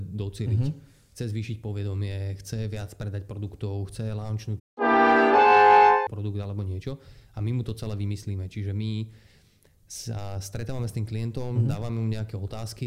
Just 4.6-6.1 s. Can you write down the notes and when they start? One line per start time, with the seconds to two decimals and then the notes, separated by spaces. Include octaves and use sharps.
4.80 A#3 B3 D4 E4 G4
5.32 G#4 C5 F#5 G#5 A5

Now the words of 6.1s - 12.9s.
produkt alebo niečo a my mu to celé vymyslíme. Čiže my sa stretávame s tým klientom, mm-hmm. dávame mu nejaké otázky